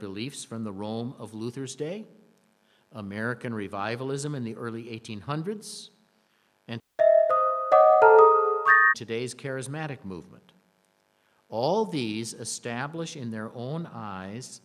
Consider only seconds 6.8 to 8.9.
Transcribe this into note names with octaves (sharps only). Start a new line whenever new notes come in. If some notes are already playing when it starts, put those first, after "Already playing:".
D#5 E5
C5 D#6
C#5 D#5 F#5 D6 D#6
A4 C5 A5 A#5 F6
G#4 D#6
C#6 D#6 G6 A6 A#6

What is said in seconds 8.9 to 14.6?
today's charismatic movement. All these establish in their own eyes,